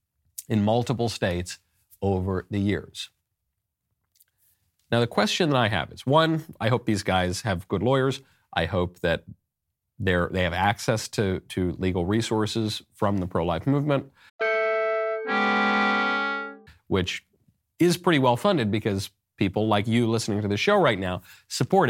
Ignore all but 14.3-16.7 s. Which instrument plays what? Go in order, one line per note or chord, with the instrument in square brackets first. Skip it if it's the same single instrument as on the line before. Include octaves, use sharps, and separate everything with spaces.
[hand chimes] A4 G6 C#7 [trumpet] E5
[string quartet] G#3 G4 [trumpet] B3 [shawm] C#4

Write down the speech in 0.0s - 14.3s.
in multiple states over the years. Now, the question that I have is one, I hope these guys have good lawyers. I hope that they're, they have access to, to legal resources from the pro life movement,